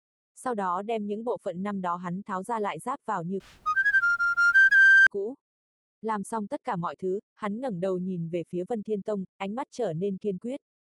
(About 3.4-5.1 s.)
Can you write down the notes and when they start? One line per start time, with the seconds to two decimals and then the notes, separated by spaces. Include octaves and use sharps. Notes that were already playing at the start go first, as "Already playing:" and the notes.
3.66 D#6
3.76 G6
3.84 G#6
3.93 G6
4.02 F6
4.19 F6
4.37 F6
4.54 G6
4.71 G#6
4.74 G6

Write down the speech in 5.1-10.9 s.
cũ. Làm xong tất cả mọi thứ, hắn ngẩng đầu nhìn về phía Vân Thiên Tông, ánh mắt trở nên kiên quyết.